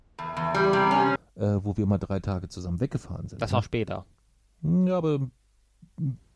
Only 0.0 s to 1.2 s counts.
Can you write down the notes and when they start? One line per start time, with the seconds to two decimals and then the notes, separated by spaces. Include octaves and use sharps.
0.19 E2
0.37 E2
0.54 G3
0.73 C3
0.91 C#4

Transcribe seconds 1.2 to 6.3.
äh, wo wir mal drei Tage zusammen weggefahren sind. das ne? war später. Ja, aber ein